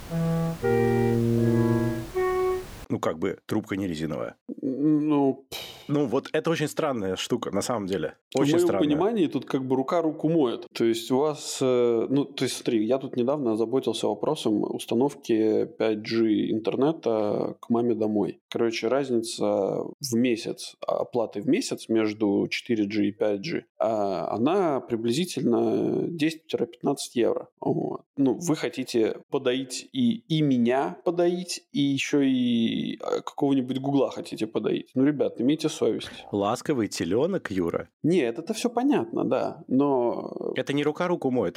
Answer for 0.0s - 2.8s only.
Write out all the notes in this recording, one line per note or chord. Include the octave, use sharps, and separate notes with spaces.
E3
A#2 G4 A#4
B2 E4
F#4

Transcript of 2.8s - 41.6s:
Ну, как бы, трубка не резиновая. Ну... Ну, вот это очень странная штука, на самом деле. Очень В моем странная. понимании тут как бы рука руку моет. То есть у вас... Э, ну, то есть смотри, я тут недавно озаботился вопросом установки 5G интернета к маме домой. Короче, разница в месяц, оплаты в месяц между 4G и 5G а она приблизительно 10-15 евро. Вот. Ну, вы хотите подоить и, и меня подоить, и еще и а, какого-нибудь гугла хотите подоить. Ну, ребят, имейте совесть. Ласковый теленок, Юра. Нет, это все понятно, да, но... Это не рука руку моет,